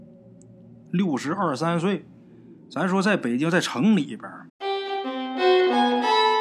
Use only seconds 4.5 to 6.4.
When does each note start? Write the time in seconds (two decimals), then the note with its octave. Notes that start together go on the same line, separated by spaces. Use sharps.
4.61 G4
5.04 C4
5.37 F#4 C5
5.69 B3 G#5
6.02 A4 B5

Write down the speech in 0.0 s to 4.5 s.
六十二三岁，咱说在北京，在城里边，